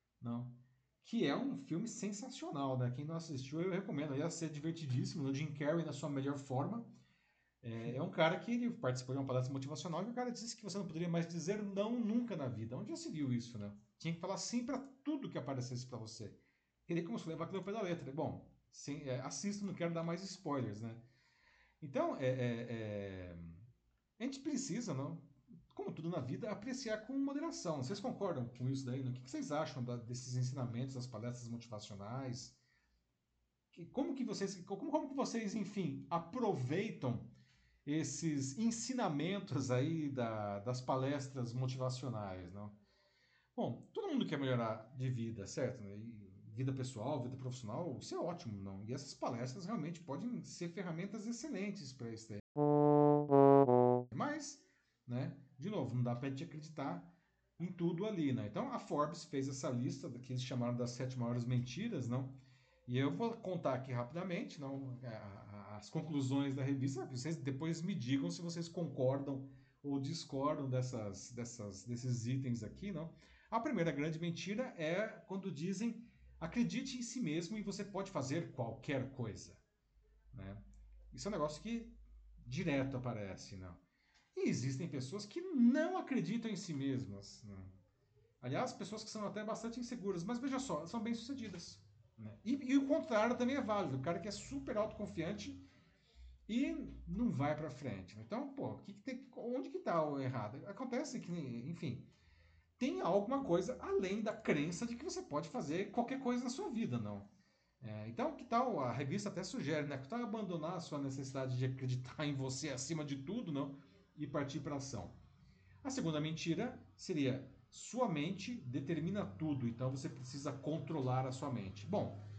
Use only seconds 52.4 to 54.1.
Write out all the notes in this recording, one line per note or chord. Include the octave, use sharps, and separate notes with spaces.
D3
C#3
B2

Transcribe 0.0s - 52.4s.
não, que é um filme sensacional, né? Quem não assistiu, eu recomendo. Ia ser divertidíssimo, o Jim Carrey na sua melhor forma. É, é, um cara que ele participou de uma palestra motivacional e o cara disse que você não poderia mais dizer não nunca na vida. Onde já se viu isso, né? Tinha que falar sim para tudo que aparecesse para você. Ele começou a levar aquilo pé da letra. Bom, sim, é, assisto, não quero dar mais spoilers, né? Então, é, é, é a gente precisa, não? Como tudo na vida, apreciar com moderação. Vocês concordam com isso daí? O que vocês acham desses ensinamentos, das palestras motivacionais? Como que vocês, como, como que vocês, enfim, aproveitam esses ensinamentos aí da, das palestras motivacionais, não? Bom, todo mundo quer melhorar de vida, certo? E vida pessoal, vida profissional, isso é ótimo, não? E essas palestras realmente podem ser ferramentas excelentes para isso daí.